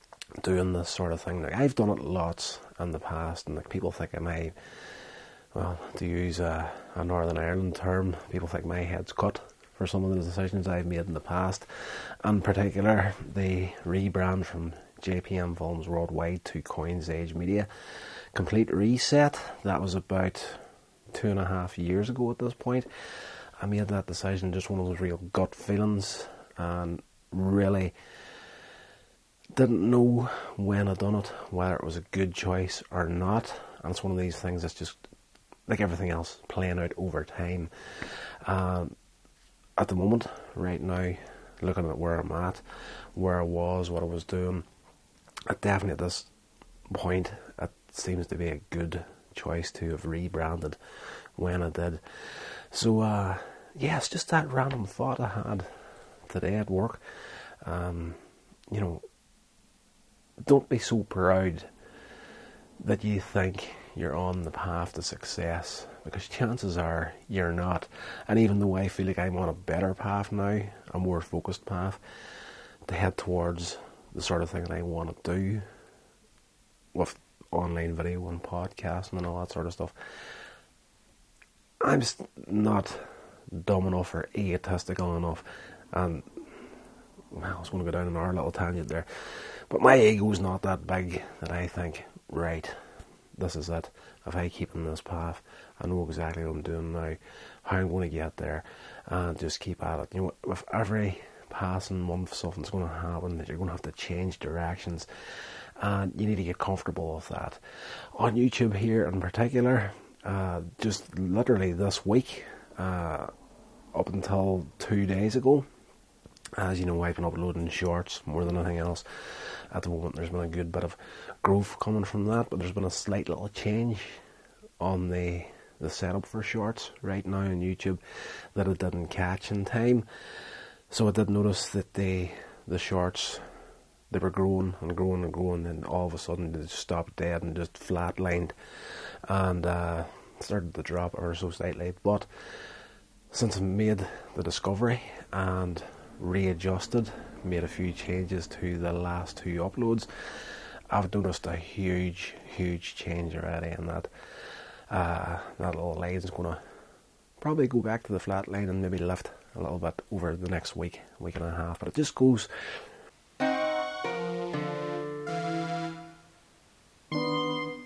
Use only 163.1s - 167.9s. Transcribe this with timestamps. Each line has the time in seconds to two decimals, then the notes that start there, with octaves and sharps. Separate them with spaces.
163.40 C4 D#4 F#5 C#6
164.04 F3 A#4
164.53 D3
165.27 E3 F5
167.12 D#3 B3 D4 C6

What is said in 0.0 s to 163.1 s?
doing this sort of thing. Like I've done it lots in the past and like people think I may well, to use a, a, Northern Ireland term, people think my head's cut for some of the decisions I've made in the past. In particular, the rebrand from JPM Films Worldwide to Coins Edge Media. Complete reset. That was about two and a half years ago at this point. I made that decision just one of those real gut feelings and really didn't know when I'd done it, whether it was a good choice or not. And it's one of these things that's just like everything else, playing out over time. Um, at the moment, right now, looking at where I'm at, where I was, what I was doing, definitely at this point, it seems to be a good choice to have rebranded when I did. So, uh, yeah, it's just that random thought I had today at work. Um, you know, don't be so proud that you think you're on the path to success because chances are you're not. And even though I feel like I'm on a better path now, a more focused path to head towards the sort of thing that I want to do with online video and podcasting and all that sort of stuff, I'm just not dumb enough or egotistical enough. And well, I was going to go down an our little tangent there, but my ego's not that big that I think, right, this is it. If I keep in this path, I know exactly what I'm doing now, how I'm going to get there, and just keep at it. You know, with every passing month, something's going to happen that you're going to have to change directions, and you need to get comfortable with that. On YouTube here in particular, uh, just literally this week, uh, up until two days ago, as you know, I've been uploading shorts more than anything else. At the moment, there's been a good bit of growth coming from that, but there's been a slight little change on the the setup for shorts right now on YouTube that it didn't catch in time. So I did notice that the the shorts they were growing and growing and growing, and all of a sudden they just stopped dead and just flatlined and uh, started to drop ever so slightly. But since I made the discovery and readjusted, made a few changes to the last two uploads, I've noticed a huge, huge change already in that. Uh, that little line is going to probably go back to the flat line and maybe lift a little bit over the next week, week and a half. But it just goes